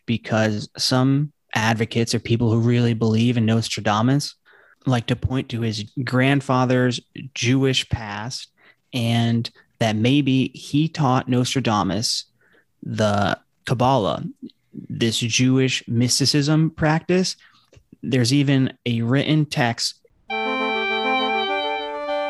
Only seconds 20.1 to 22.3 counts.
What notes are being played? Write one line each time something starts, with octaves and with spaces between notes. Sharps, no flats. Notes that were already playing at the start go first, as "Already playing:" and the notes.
A3 G5
C4
A3
G4
A3
C4
A3
G4
D4
A4
D4
D5
D4 G5